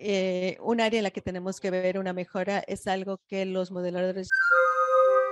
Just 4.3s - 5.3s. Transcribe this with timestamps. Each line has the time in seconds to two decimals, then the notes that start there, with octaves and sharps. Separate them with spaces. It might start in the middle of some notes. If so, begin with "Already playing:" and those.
4.31 G6
4.40 F6
4.50 C5 D#6
4.68 C5
4.86 C5
5.04 G4